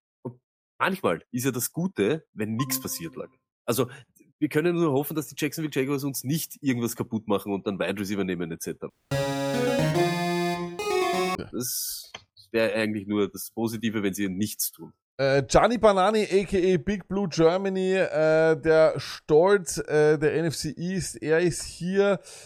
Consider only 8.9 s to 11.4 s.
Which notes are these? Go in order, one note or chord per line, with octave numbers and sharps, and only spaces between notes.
C#3 C#4
B3
C#4
D#3 D#4
F3 F4
G#4
F#4
F4
F#3 F#4